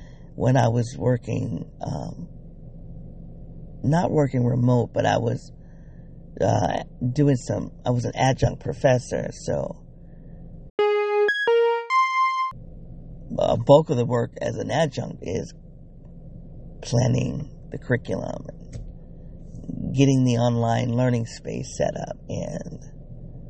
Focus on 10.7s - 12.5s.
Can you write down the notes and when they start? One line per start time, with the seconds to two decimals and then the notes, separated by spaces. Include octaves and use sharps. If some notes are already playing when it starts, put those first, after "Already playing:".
10.79 G#4
11.28 G#6
11.47 A#4
11.90 C6